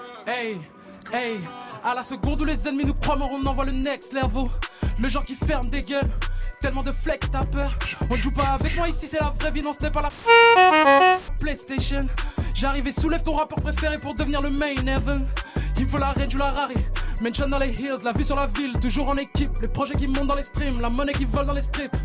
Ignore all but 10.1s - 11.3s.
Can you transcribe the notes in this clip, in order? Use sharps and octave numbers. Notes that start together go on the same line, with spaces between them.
A#4
F#4
D#4
C#4
F#4